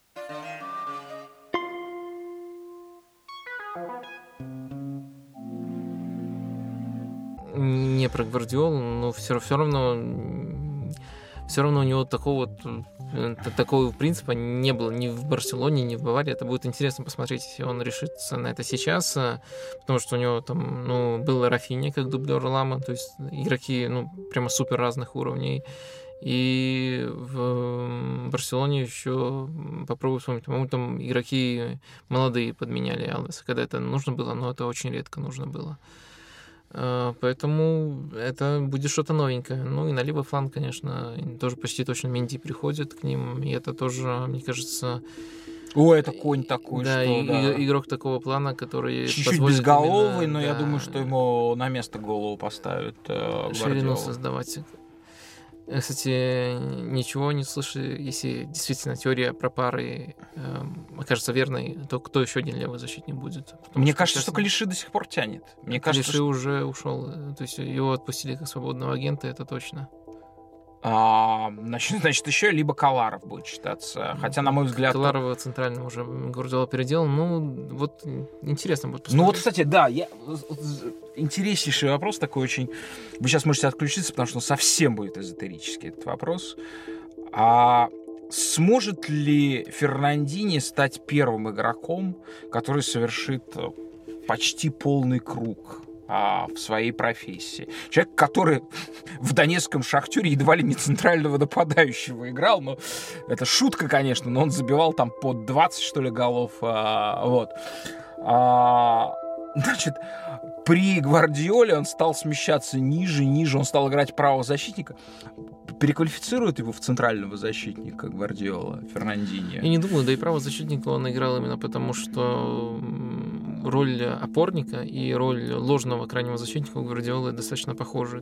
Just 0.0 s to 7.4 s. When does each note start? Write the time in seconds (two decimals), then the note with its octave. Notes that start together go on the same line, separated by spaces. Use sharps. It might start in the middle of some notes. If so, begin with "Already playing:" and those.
0.16 F4 D5
0.29 D3
0.42 D#3 F5
0.60 F#2 D6
0.87 C#3
1.09 D#5
1.54 F4 C6
3.28 C#6
3.46 B4
3.59 G#4
3.75 F3
3.89 B3
4.03 G#5
4.40 C3
4.71 C#3
5.36 A#2 F3 A3 C4